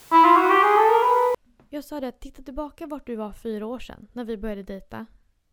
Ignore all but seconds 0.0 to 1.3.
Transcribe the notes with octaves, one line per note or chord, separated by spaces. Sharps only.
E4
F4
F#4
G4
G#4
A4
A#4
B4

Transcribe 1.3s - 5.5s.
jag sa det, titta tillbaka vart du var fyra år sedan när vi började dejta.